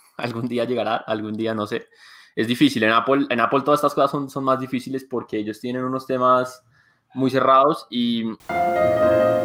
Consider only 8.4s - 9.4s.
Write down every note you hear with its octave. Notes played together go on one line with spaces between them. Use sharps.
F3 F5
F3
D#5
A#2
D#5
A#2 C5
A#2 D#5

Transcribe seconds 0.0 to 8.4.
algún día llegará, algún día no sé. es difícil. En Apple, en Apple todas estas cosas son, son más difíciles porque ellos tienen unos temas muy cerrados y